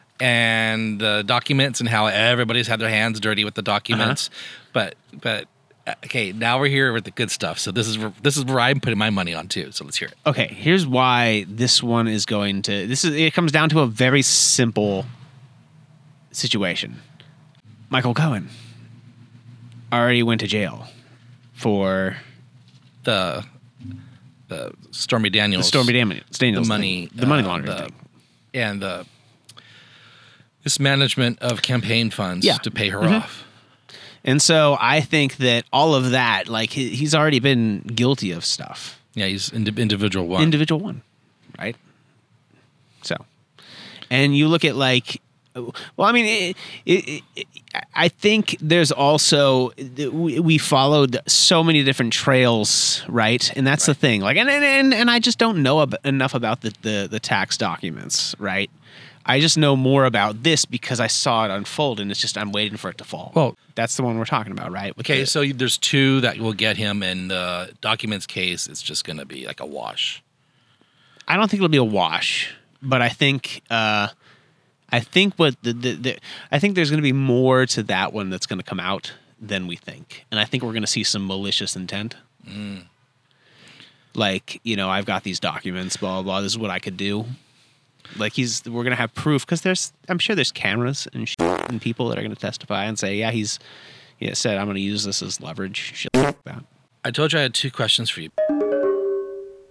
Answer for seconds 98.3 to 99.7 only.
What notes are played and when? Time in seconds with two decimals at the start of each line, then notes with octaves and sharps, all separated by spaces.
98.38 D#5
98.49 D4
98.61 G#4
98.72 C#5
98.83 G4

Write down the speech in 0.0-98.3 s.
and the documents and how everybody's had their hands dirty with the documents, Uh-huh. but but okay, now we're here with the good stuff. So this is where- this is where I'm putting my money on too. So let's hear it. Okay, here's why this one is going to. This is. It comes down to a very simple situation. Michael Cohen already went to jail for the the Stormy Daniels, The Stormy Daniels- Daniels the money, thing. The money uh, laundering the- and the mismanagement of campaign funds Yeah. to pay her Mhm. off. And so I think that all of that, like he, he's already been guilty of stuff. Yeah, he's indi- individual one. Individual one, right? So, and you look at like, well, I mean, it, it, it, I think there's also we we followed so many different trails, right? And that's the thing. Like, and and and I just don't know ab- enough about the, the the tax documents, right? I just know more about this because I saw it unfold, and it's just I'm waiting for it to fall. Well, that's the one we're talking about, right? With Okay, the- so there's two that will get him and the documents case. It's just going to be like a wash. I don't think it'll be a wash, but I think uh, I think what the, the, the I think there's going to be more to that one that's going to come out than we think, and I think we're going to see some malicious intent. Mm. Like you know, I've got these documents, blah blah. blah this is what I could do. Like he's, we're going to have proof because there's, I'm sure there's cameras and and people that are going to testify and say, yeah, he's, yeah, said I'm going to use this as leverage. Shit like that. I told you I had two questions for you.